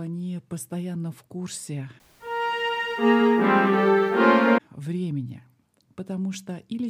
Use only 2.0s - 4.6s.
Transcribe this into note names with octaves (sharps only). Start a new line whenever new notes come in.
A#4 A#5
A#3 G#4 A#5
F3 G3 G#3 C4
G4 A4
A3 A#3 C#4 F4 A#4 C5